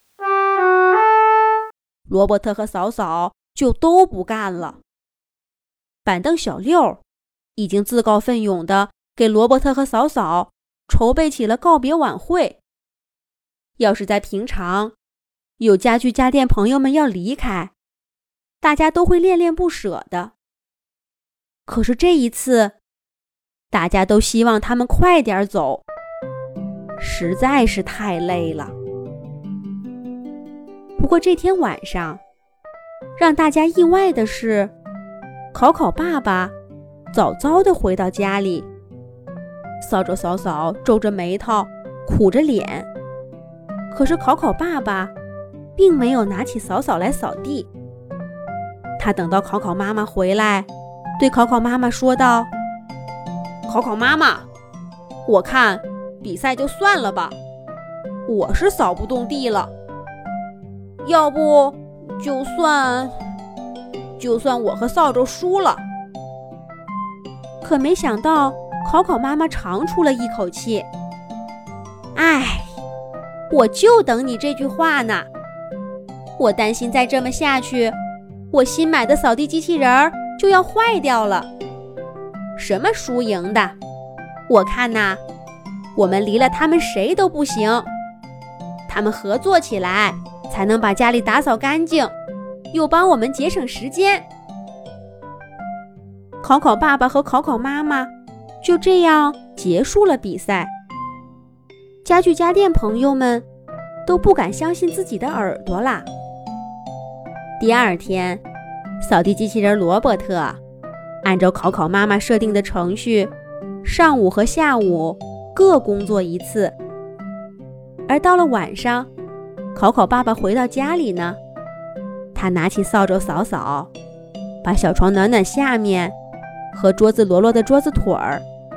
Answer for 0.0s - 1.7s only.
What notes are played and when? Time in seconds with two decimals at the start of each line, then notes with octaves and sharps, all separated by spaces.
0.22 G4
0.57 F#4
0.92 A4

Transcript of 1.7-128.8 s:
罗伯特和嫂嫂。就都不干了。板凳小六已经自告奋勇地给罗伯特和嫂嫂筹备起了告别晚会。要是在平常，有家具家电朋友们要离开，大家都会恋恋不舍的。可是这一次，大家都希望他们快点走，实在是太累了。不过这天晚上。让大家意外的是，考考爸爸早早的回到家里。扫帚扫扫皱着眉头，苦着脸。可是考考爸爸并没有拿起扫扫来扫地。他等到考考妈妈回来，对考考妈妈说道：“考考妈妈，我看比赛就算了吧，我是扫不动地了。要不……”就算，就算我和扫帚输了，可没想到考考妈妈长出了一口气。唉，我就等你这句话呢。我担心再这么下去，我新买的扫地机器人儿就要坏掉了。什么输赢的？我看呐，我们离了他们谁都不行。他们合作起来。才能把家里打扫干净，又帮我们节省时间。考考爸爸和考考妈妈就这样结束了比赛。家具家电朋友们都不敢相信自己的耳朵啦！第二天，扫地机器人罗伯特按照考考妈妈设定的程序，上午和下午各工作一次。而到了晚上，考考爸爸回到家里呢，他拿起扫帚扫扫，把小床暖暖下面和桌子罗罗的桌子腿儿